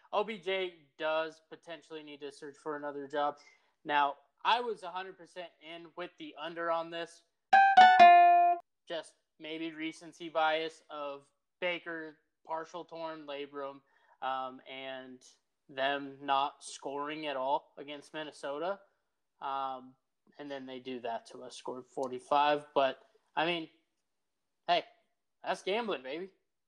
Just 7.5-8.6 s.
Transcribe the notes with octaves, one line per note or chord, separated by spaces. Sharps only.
G5 G#5
F#5 A5
F4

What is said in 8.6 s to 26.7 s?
Just maybe recency bias of Baker partial torn labrum um, and them not scoring at all against Minnesota. Um, and then they do that to us, scored 45. But, I mean, hey, that's gambling, baby.